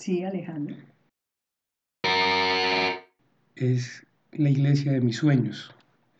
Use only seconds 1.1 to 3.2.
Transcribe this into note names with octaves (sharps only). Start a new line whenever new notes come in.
F#4 A#4